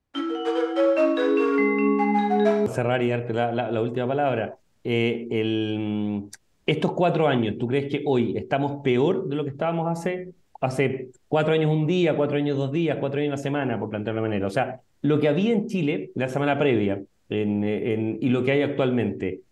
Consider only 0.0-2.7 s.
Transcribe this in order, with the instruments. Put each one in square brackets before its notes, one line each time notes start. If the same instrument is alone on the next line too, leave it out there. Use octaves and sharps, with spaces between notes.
[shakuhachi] C#4 [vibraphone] E4
[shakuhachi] A#4
[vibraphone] F#5
[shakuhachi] A#4
[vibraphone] E4 [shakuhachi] B4
[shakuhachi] A#4
[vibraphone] E4 [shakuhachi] C#5
[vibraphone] C#4 [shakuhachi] D#5
[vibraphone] G#4 [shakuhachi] B4
[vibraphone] C#4 [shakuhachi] A#4
[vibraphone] G#3
C#4
[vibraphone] G#3 [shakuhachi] G#5
[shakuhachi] G#5
[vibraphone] G#4
[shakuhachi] F#5
[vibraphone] G#4
[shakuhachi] E5